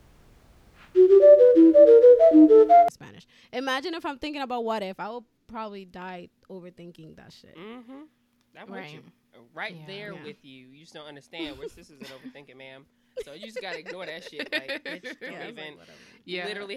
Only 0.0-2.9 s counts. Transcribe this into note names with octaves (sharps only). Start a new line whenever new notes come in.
F#4
G4
D5
B4
E4
D5
A#4
B4
E5
D#4
A4
F5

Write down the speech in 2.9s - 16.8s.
Spanish. Imagine if I'm thinking about what if, I will probably die overthinking that shit. Mm-hmm. I'm Right. you. Right Yeah. there Yeah. with you. You just don't understand. We're sisters and overthinking, ma'am. So you just gotta ignore that shit. Like, bitch, don't Yeah, even like. Yeah. literally